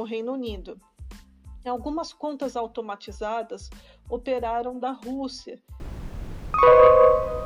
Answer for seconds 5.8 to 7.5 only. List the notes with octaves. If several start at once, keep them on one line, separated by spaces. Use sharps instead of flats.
B4 C5 D#5 C#6 D#6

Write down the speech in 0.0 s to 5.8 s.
Reino Unido. Algumas contas automatizadas operaram da Rússia